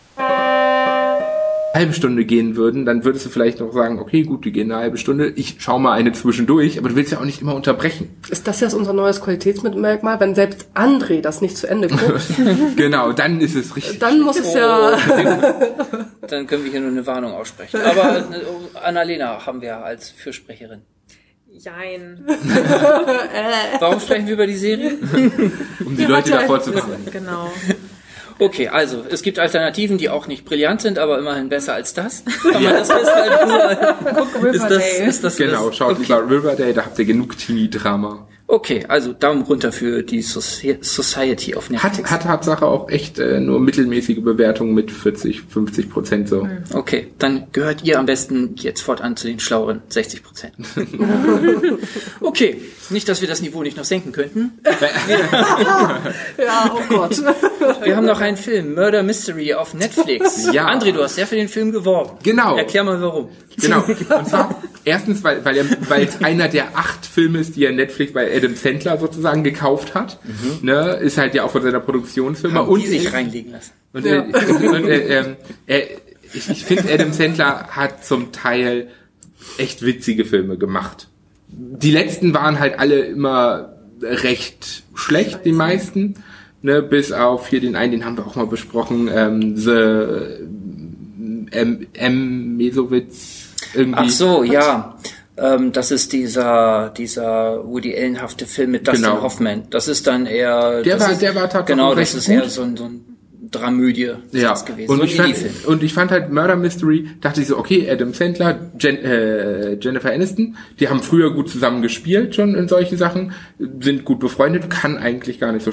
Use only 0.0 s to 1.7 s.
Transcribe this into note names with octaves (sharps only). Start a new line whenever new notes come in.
C4 D5
C#5
D5
D5
D#5